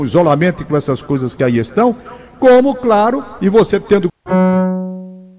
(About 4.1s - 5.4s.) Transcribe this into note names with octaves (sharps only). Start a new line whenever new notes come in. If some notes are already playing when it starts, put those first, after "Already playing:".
F#3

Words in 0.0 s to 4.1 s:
o isolamento e com essas coisas que aí estão, como, claro, e você tendo